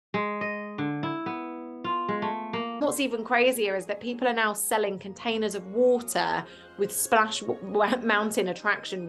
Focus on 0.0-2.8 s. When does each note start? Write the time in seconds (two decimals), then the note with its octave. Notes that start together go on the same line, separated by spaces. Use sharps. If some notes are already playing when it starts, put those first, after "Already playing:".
0.14 G#3
0.41 D#5
0.78 D3
1.03 E4
1.26 B3
1.84 F4
2.08 G#3
2.22 A3
2.53 A#3